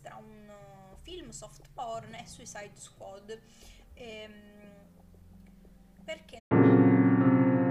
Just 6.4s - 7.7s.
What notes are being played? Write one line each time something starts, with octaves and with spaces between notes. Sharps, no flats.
F2 A#2 C#3 F#3
C3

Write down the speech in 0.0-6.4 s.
tra un uh, film soft porn e Suicide Squad. Ehm, perché